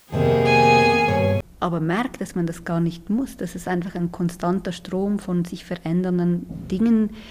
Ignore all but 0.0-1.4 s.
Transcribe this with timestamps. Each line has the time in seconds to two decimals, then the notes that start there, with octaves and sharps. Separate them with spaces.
0.12 F2 C3 D#3 A#3 B3 G#4
0.45 G#5
1.07 G2 B2 C#5